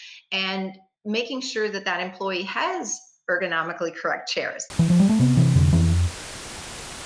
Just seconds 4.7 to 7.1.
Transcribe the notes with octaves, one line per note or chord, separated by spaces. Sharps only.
E3
F3
G3
A3
C3 B3
C3 E3
F2 D3
F2 E3